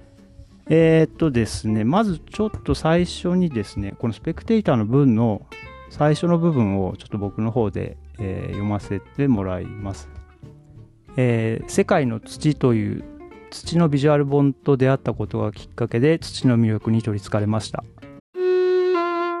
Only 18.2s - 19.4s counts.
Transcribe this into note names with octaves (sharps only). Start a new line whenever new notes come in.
F#4
F4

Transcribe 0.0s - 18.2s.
えーっとですね、まずちょっと最初にですね、このスペクテーターの文の最初の部分をちょっと僕の方で、えー読ませてもらいます。えー世界の土という土のビジュアル本と出会ったことがきっかけで土の魅力に取りつかれました。